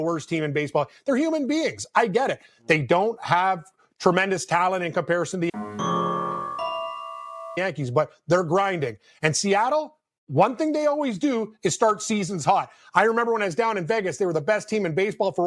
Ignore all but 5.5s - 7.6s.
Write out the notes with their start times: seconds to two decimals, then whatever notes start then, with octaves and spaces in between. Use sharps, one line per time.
5.54 G#2
5.79 F1 F2 C#3 C#6 D6
6.59 E5 B5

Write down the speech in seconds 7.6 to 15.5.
Yankees, but they're grinding. And Seattle, one thing they always do is start seasons hot. I remember when I was down in Vegas, they were the best team in baseball for